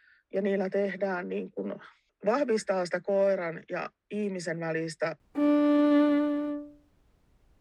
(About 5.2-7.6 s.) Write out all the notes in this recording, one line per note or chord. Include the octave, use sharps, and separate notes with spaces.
D4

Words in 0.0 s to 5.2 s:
ja niillä tehdään niin kuin vahvistaa sitä koiran ja ihmisen välistä